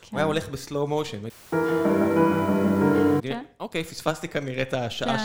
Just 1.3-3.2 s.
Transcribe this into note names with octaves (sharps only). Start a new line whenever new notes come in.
E3 A#4
E3
G2
G2
E3 B4
E3
G2
G2
D3 A#4
D3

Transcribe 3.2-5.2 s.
כן. אוקיי, פספסתי כנראה את השעה כן.